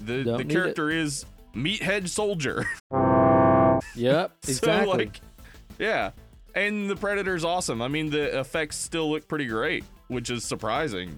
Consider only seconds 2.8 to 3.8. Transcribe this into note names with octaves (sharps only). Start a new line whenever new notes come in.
A#1 G2 C3 E3